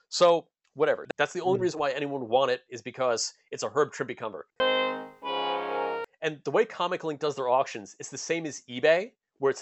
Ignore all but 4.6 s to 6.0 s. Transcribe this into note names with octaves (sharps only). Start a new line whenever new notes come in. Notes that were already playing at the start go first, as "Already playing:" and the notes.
Already playing: D#3 G#3 C4 C5
G#2 F3 G#3 C#4 B4
A#4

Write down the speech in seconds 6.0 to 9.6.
And the way Comic Link does their auctions, it's the same as eBay, where it's